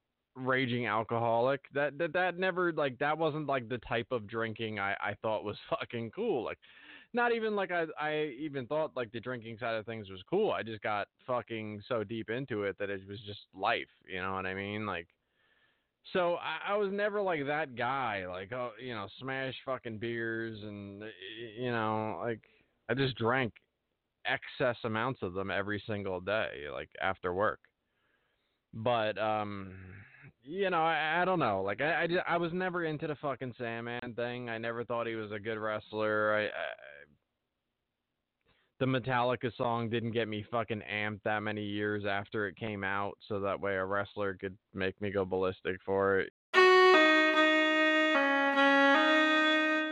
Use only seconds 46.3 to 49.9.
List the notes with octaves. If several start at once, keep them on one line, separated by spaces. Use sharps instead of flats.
F#4
D#4
D#4
C#4
C#4
D#4